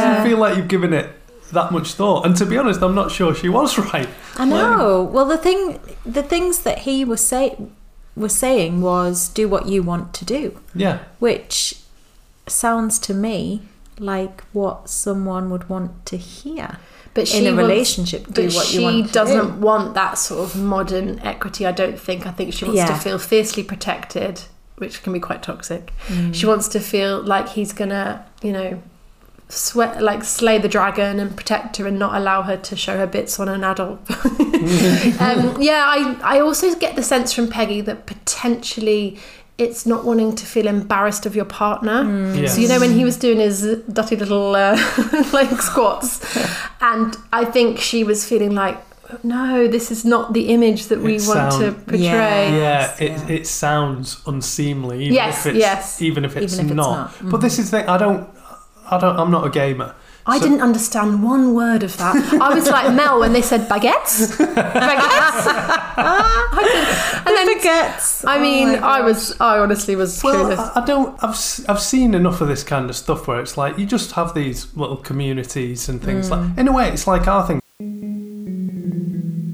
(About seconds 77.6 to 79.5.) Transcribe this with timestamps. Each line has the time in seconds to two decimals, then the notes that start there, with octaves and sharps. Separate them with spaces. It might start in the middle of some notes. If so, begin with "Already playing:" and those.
77.80 G#3
78.02 G#3
78.47 F#3
78.69 F#3
78.77 F3
78.84 E3
78.92 F3
79.13 E3